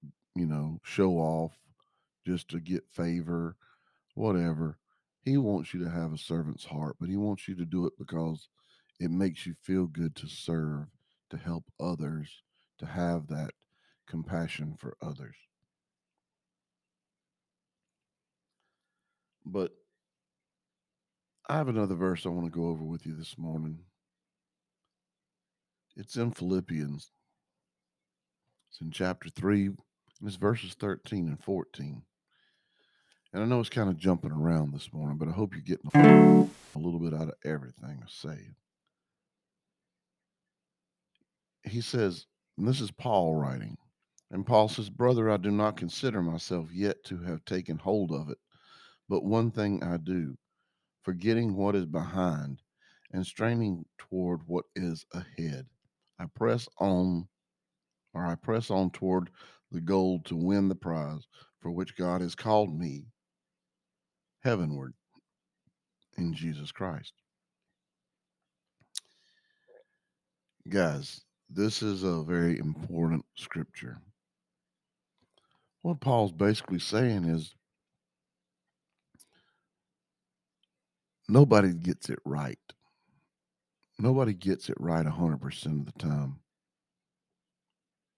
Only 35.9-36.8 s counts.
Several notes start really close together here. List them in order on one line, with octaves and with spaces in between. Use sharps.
D3 E3 A3 F#3